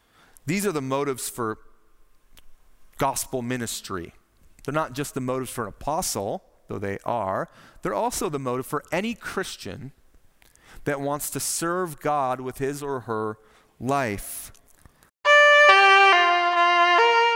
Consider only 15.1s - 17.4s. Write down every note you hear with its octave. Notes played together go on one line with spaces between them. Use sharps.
D5
G4
F4
F4
A#4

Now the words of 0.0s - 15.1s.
These are the motives for gospel ministry. They're not just the motives for an apostle, though they are, they're also the motive for any Christian that wants to serve God with his or her life.